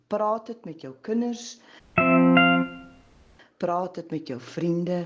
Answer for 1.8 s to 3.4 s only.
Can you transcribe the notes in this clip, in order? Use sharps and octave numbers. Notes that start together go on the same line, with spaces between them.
F3 C4 E5
F5